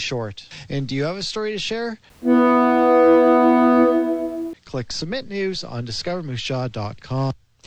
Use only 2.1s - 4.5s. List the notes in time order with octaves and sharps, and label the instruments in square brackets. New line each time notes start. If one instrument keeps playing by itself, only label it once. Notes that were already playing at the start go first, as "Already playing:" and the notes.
[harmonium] B3 [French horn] E4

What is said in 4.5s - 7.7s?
Click Submit News on discovermoosejaw.com.